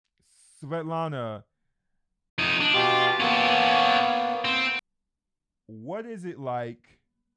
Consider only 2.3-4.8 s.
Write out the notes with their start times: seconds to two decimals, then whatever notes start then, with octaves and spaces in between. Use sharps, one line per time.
2.38 F2 D#4
2.60 D4
2.74 B2 F4 G4
3.20 A#3 B3 C#4 A4
4.45 C4